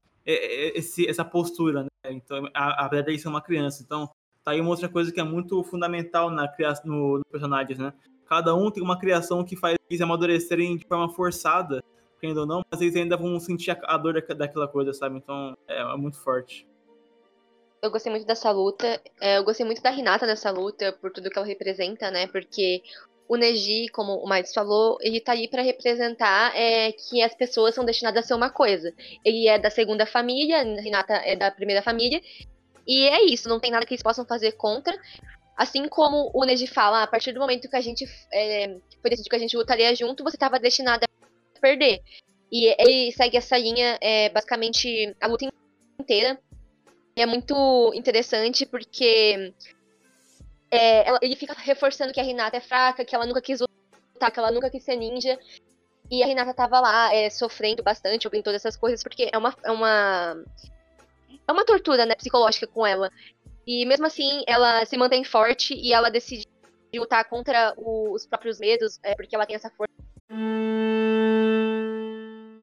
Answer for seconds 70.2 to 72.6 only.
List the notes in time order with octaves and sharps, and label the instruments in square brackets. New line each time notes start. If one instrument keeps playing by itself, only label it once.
[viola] A3 A4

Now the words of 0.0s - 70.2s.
esse, essa postura, né? Então, apesar dele ser uma criança. Então, tá aí uma outra coisa que é muito fundamental na criação no, no personagens, né? Cada um tem uma criação que faz eles amadurecerem de forma forçada, querendo ou não, mas eles ainda vão sentir a, a dor daquela coisa, sabe? Então, é, é muito forte eu gostei muito dessa luta. É, eu gostei muito da Hinata nessa luta, por tudo que ela representa, né? Porque o Neji, como o Miles falou, ele tá aí para representar é, que as pessoas são destinadas a ser uma coisa. Ele é da segunda família, a Hinata é da primeira família. E é isso, não tem nada que eles possam fazer contra. Assim como o Neji fala, a partir do momento que a gente é, foi decidido que a gente lutaria junto, você estava destinado a perder. E ele segue essa linha, é, basicamente, a luta inteira é muito interessante porque é, ela, ele fica reforçando que a Renata é fraca, que ela nunca quis lutar, que ela nunca quis ser ninja. E a Renata tava lá é, sofrendo bastante ouvindo todas essas coisas, porque é uma, é uma. É uma tortura, né, psicológica com ela. E mesmo assim, ela se mantém forte e ela decide lutar contra o, os próprios medos, é, porque ela tem essa força